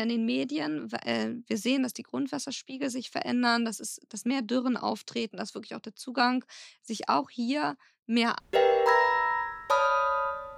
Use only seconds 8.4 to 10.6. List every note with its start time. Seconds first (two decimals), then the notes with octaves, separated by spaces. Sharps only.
8.53 G4 A#4 B4 D5 E5 G5
8.86 A#5 B5 E6 G#6 A#6
9.70 C#5 D5 A5 B5 D#6 F6